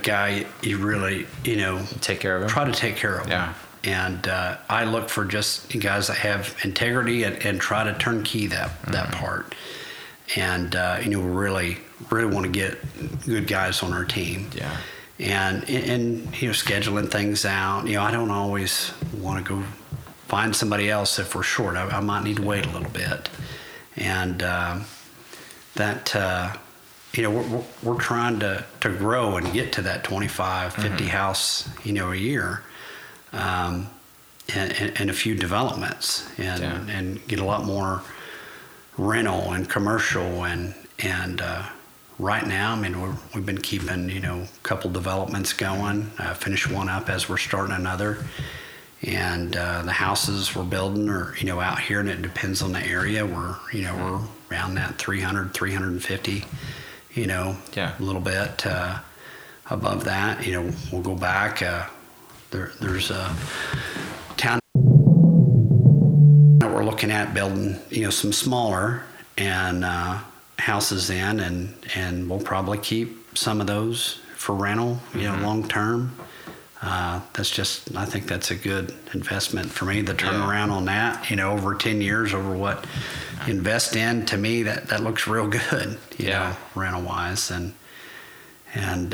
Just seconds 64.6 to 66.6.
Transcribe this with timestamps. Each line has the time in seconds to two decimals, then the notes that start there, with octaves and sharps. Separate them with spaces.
64.75 B2
64.87 B2
64.91 D3
65.07 E3
65.24 E3
65.39 B2
65.55 A2
65.71 B2
65.86 D3
66.02 D3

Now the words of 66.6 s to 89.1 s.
that we're looking at building, you know, some smaller and uh, houses in, and and we'll probably keep some of those for rental, you know, long term. Uh, that's just, I think that's a good investment for me. The turnaround on that, you know, over 10 years, over what invest in, to me, that, that looks real good, you Yeah. know, rental wise. And, and